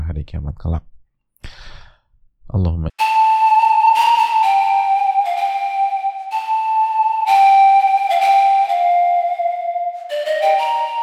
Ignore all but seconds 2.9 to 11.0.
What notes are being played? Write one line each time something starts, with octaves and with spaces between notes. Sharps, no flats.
A5
A#5
A5
G5
F5
G5
A5
G5
F5
G5
F5
D5
D#5
G5
A#5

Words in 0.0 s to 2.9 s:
hari kiamat kelak. Allahumma